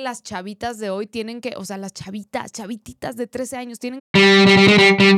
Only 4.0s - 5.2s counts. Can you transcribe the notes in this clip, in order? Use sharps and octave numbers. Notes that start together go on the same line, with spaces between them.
G3
G3
G3
G#3
G3
G3